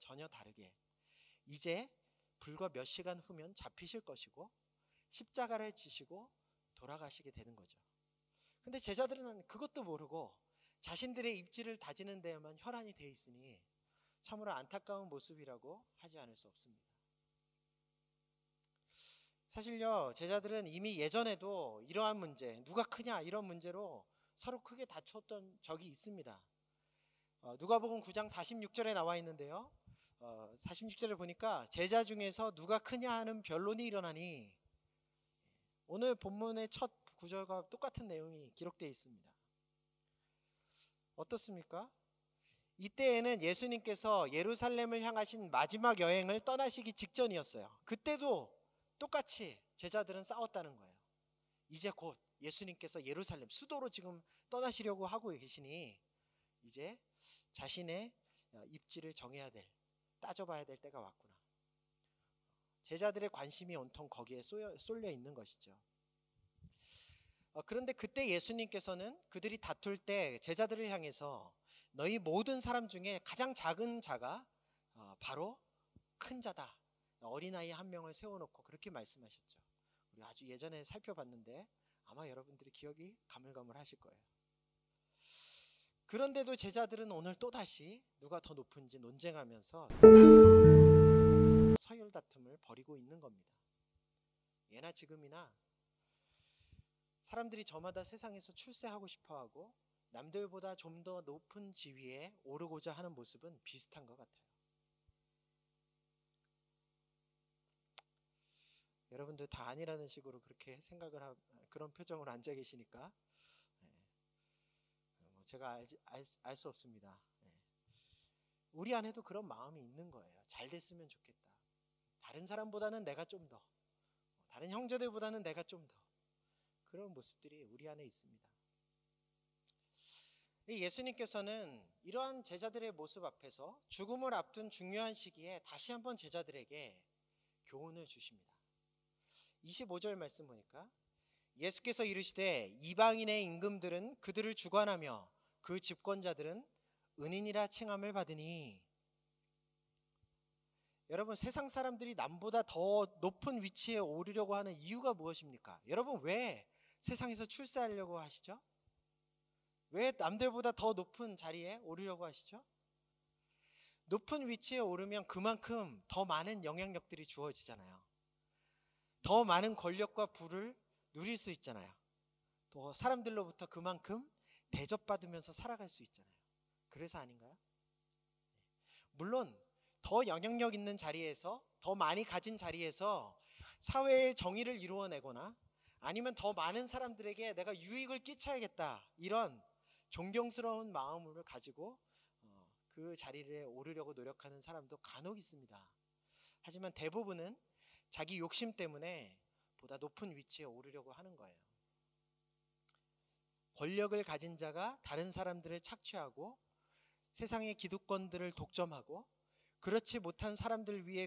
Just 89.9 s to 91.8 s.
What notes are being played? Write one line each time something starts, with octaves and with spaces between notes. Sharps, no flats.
A3 A4
D#4
F#2
D#3